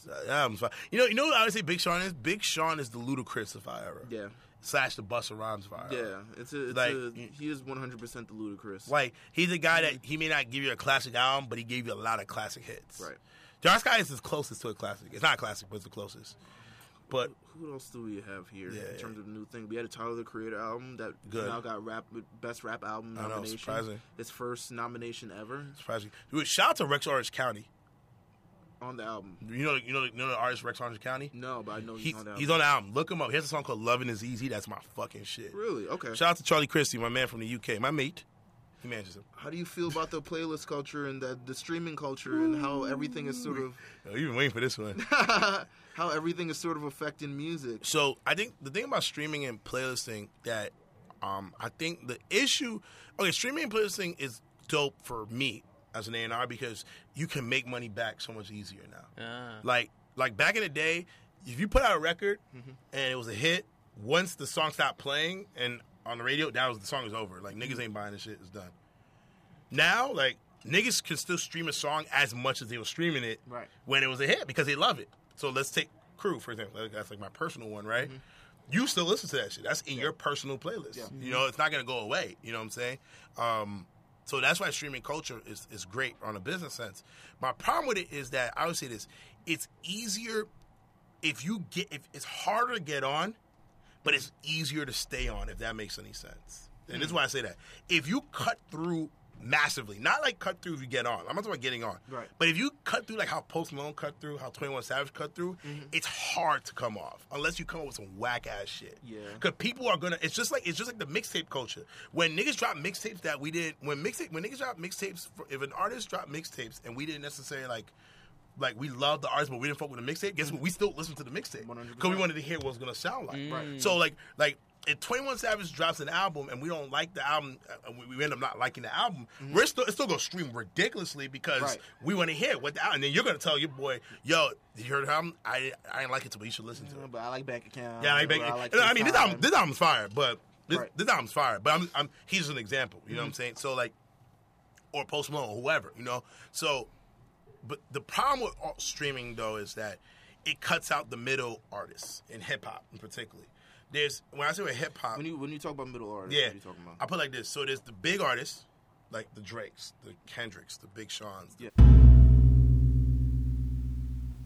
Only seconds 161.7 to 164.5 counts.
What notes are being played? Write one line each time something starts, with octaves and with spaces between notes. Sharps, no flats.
B1 C3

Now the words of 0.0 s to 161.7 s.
that album's fire you know you know what I would say Big Sean is Big Sean is the Ludacris of fire era Yeah, slash the Busta Rhymes fire yeah. It's a, it's Like, a he is one hundred percent the Ludacris. Like he's a guy that he may not give you a classic album, but he gave you a lot of classic hits. Right. Dark Sky is his closest to a classic. It's not a classic, but it's the closest. But Who else do we have here Yeah, in terms of new thing? We had a Tyler the Creator album that Good. now got rap best rap album I know, nomination. surprising. His first nomination ever surprising. Dude, shout out to Rex Orange County. On the album. You know, you know, you know the artist Rex Orange County. No, but I know he's, He's on the album. he's on the album. Look him up. He has a song called "Loving Is Easy." That's my fucking shit. Really? Okay. Shout out to Charlie Christie, my man from the UK, my mate. He manages him. How do you feel about the playlist culture and the, the streaming culture and how everything is sort of Oh, you've been waiting for this one. how everything is sort of affecting music? So I think the thing about streaming and playlisting that um, I think the issue okay, streaming and playlisting is dope for me as an A&R because you can make money back so much easier now. Ah. Like like back in the day, if you put out a record and it was a hit, once the song stopped playing and on the radio, that was the song is over. Like niggas ain't buying this shit, it's done. Now, like niggas can still stream a song as much as they were streaming it Right. when it was a hit because they love it. So let's take Crew for example. That's like my personal one, right? You still listen to that shit. That's in your personal playlist. Yeah. You know, it's not gonna go away. You know what I'm saying? Um, so that's why streaming culture is, is great on a business sense. My problem with it is that I would say this: it's easier if you get if it's harder to get on, but it's easier to stay on if that makes any sense. And this is hmm. why I say that. If you cut through massively, not like cut through if you get on. I'm not talking about getting on. Right. But if you cut through like how Post Malone cut through, how 21 Savage cut through, it's hard to come off unless you come up with some whack ass shit. Yeah. Because people are gonna. It's just like it's just like the mixtape culture. When niggas drop mixtapes that we didn't. When mixtape when niggas drop mixtapes, if an artist dropped mixtapes and we didn't necessarily like. Like we love the artist, but we didn't fuck with the mixtape. Guess what? We still listen to the mixtape because we wanted to hear what it was gonna sound like. Right. So like like if Twenty One Savage drops an album and we don't like the album, uh, and we, we end up not liking the album, we're still it's still gonna stream ridiculously because Right. we want to hear what the album. And then you're gonna tell your boy, "Yo, you heard the album? I I didn't like it, but you should listen to it." But I like bank account. Yeah, I like, or I, like I mean this album this album's fire, but this, Right. this album's fire. But I'm, I'm he's an example. You know what I'm saying? So like, or Post Malone, or whoever. You know. So, but the problem with streaming though is that it cuts out the middle artists in hip hop, in particularly. There's when I say with hip hop, When you when you talk about middle artists, yeah, what are you talking about? I put it like this. So there's the big artists, like the Drakes, the Kendricks, the Big Sean's, the Yeah.